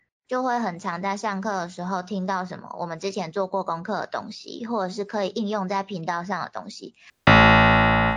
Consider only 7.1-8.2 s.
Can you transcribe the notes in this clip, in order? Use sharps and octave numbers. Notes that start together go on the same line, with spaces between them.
A1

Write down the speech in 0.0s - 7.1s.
就会很常在上课的时候听到什么我们之前做过功课的东西，或者是可以应用在频道上的东西，